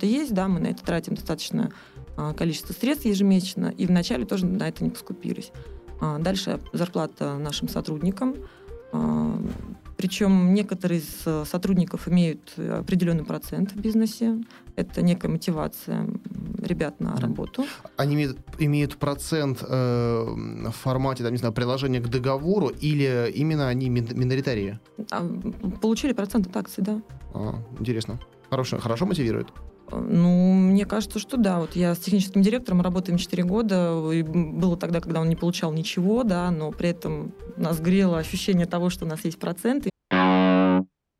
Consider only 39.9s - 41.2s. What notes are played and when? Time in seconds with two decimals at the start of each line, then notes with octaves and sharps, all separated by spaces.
40.12 F#2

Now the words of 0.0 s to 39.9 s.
есть, да, мы на это тратим достаточное а, количество средств ежемесячно, и вначале тоже на это не поскупились. А, Дальше зарплата нашим сотрудникам. А, Причем некоторые из э, сотрудников имеют определенный процент в бизнесе. Это некая мотивация ребят на работу. Они имеют, имеют процент э, в формате, там, не знаю, приложения к договору, или именно они мин- миноритарии? А, Получили процент от акций, да. А, интересно. Хорошо, хорошо мотивирует? Ну, мне кажется, что да. Вот я с техническим директором работаем 4 года. И было тогда, когда он не получал ничего, да, но при этом нас грело ощущение того, что у нас есть проценты,